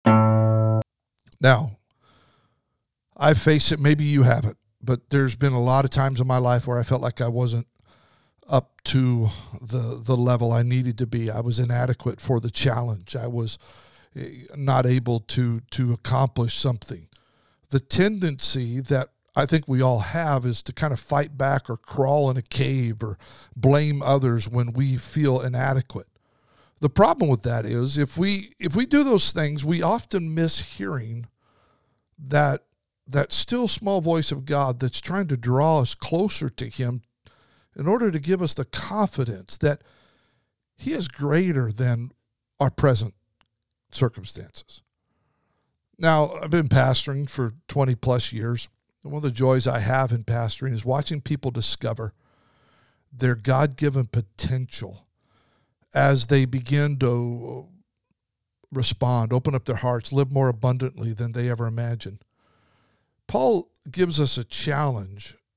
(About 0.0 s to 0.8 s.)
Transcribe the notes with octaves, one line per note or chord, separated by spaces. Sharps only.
A2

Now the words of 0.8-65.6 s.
Now, I face it, maybe you haven't, but there's been a lot of times in my life where I felt like I wasn't up to the the level I needed to be. I was inadequate for the challenge. I was eh, not able to to accomplish something. The tendency that I think we all have is to kind of fight back or crawl in a cave or blame others when we feel inadequate. The problem with that is if we if we do those things, we often miss hearing that that still small voice of God that's trying to draw us closer to him in order to give us the confidence that He is greater than our present circumstances. Now, I've been pastoring for 20 plus years. And one of the joys I have in pastoring is watching people discover their God given potential as they begin to respond, open up their hearts, live more abundantly than they ever imagined. Paul gives us a challenge,